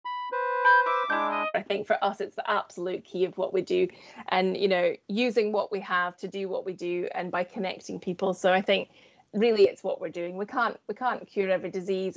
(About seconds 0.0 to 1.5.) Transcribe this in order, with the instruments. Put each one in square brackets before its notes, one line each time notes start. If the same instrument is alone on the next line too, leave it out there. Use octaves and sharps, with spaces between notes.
[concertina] B5
B4 C5
[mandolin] B5 [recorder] G6
[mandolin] E5 [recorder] D6
[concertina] G#3 D4 [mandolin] E4 G6
[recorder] D#5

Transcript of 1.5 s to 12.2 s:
I think for us, it's the absolute key of what we do, and you know, using what we have to do what we do, and by connecting people. So I think really it's what we're doing. We can't we can't cure every disease.